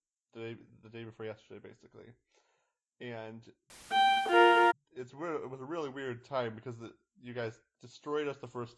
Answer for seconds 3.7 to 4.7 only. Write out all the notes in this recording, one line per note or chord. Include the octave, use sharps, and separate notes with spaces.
G5
F4 A#4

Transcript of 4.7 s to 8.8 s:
it's it was a really weird time because the, you guys destroyed us the first